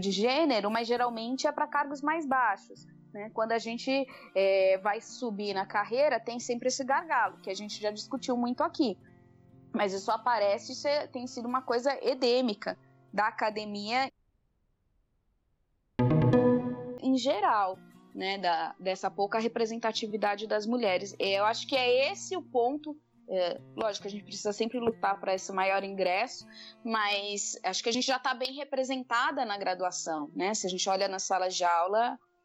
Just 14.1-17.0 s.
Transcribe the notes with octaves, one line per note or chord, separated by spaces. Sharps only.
B2
D#3
B2
B3